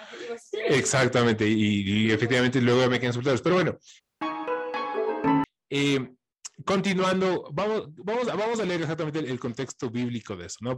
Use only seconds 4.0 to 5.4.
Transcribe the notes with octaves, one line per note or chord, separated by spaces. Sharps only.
D#4 G#5 C#6
B4
D4 C5 G#5 C#6
G4 A4 E5
D#4 C5 A#5
D2 D#3 C#4 A4 B5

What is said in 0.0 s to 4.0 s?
Exactamente, y, y efectivamente luego me quedan resultados. Pero bueno,